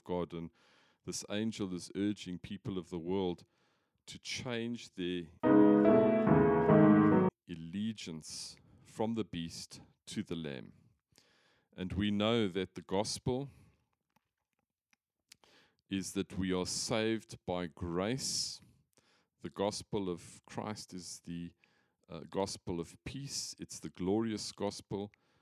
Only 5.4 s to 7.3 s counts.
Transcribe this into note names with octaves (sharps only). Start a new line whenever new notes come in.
C#3 G#3 B3 D#4
B2 A3 E4
D#2 C#3 E3 B3
G#2 D#3 A3 D#4
F#3 B3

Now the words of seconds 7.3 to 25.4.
allegiance from the beast to the lamb. And we know that the gospel is that we are saved by grace. The gospel of Christ is the uh, gospel of peace, it's the glorious gospel,